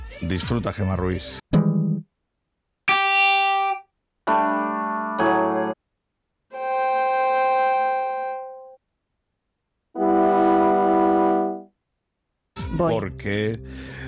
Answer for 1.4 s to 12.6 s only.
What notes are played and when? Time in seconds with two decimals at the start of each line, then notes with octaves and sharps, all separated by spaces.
1.53 D#3 E3 G3 G#3
2.89 G4
4.27 G3 A3 D4
5.18 A2 F#3 G#4
6.57 C5 G5
9.97 G3 B3 E4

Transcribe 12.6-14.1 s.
Voy. Porque